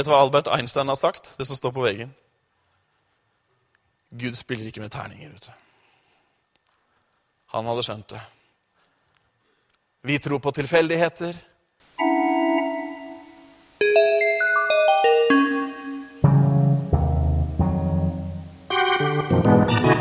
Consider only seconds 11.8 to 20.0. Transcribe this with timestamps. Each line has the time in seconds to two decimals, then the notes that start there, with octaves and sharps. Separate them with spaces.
11.99 C#4 D4 E4 E5 F#5 A#5
13.81 G#4
13.96 E5
14.21 C7
14.40 F#6
14.56 D6
14.70 D#5
14.88 G5
15.04 A#4
15.30 C#4
16.24 C#3 E3 F#3 G3
16.92 D#2 C3
17.59 F2 D#3 F#3
18.70 F#4 G4 F#5 G5 C6
19.00 D3 G4
19.31 F#2 B2 D#3 F3
19.45 G#2 B2 E3 G#3 B3 D4
19.68 A#2 A5 A#5 D6 F#6
19.84 B2 D3 E4 F#4 D#5 G#5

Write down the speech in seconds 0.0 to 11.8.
Vet du hva Albert Einstein har sagt? Det som står på veggen. Gud spiller ikke med terninger. ute. Han hadde skjønt det. Vi tror på tilfeldigheter.